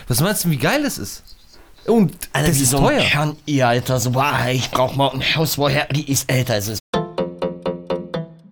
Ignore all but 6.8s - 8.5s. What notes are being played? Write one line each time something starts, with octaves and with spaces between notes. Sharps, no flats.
E3 F4 A4
F2
F2
F2
F2
E3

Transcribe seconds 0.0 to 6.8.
Was meinst du, wie geil es ist? Und Alter, das ist so teuer. Kann ihr, Alter, so, boah, ich brauch mal ein Haus, woher die ist, Alter, also,